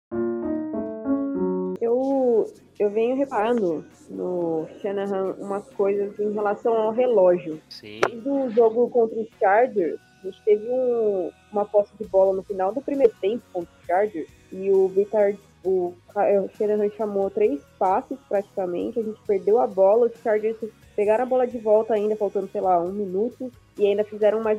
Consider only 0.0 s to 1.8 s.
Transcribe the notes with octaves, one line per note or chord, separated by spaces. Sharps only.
A#2
D#4
A3
C#4
F#3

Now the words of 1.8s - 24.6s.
Eu, eu venho reparando no Shanahan umas coisas em relação ao relógio. Sim, Desde o jogo contra os Chargers, a gente teve um- uma posse de bola no final do primeiro tempo contra os Chargers e o Vitar, o, Ca- o Shanahan chamou três passes praticamente, a gente perdeu a bola, os Chargers pegaram a bola de volta ainda, faltando, sei lá, um minuto, e ainda fizeram mais